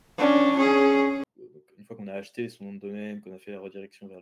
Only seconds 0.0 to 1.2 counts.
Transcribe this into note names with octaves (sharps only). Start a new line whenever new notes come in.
C#4 D4
C#4 G#4